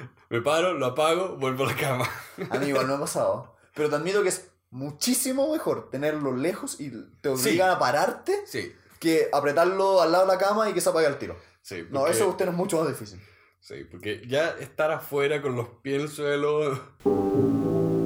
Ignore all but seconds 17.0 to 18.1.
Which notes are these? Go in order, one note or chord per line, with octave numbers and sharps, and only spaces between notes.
G2 G4
A1
E3